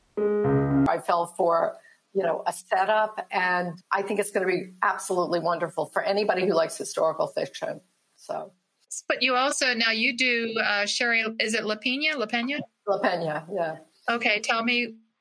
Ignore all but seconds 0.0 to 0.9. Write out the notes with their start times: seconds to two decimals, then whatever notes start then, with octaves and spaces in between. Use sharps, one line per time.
0.17 G#3
0.44 C#2
0.71 C#3